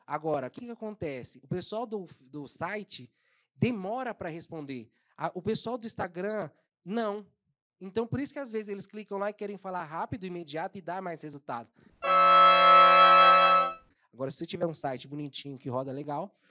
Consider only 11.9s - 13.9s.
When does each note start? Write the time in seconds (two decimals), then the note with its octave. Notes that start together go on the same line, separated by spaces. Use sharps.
12.05 F3 C4 C#5 E5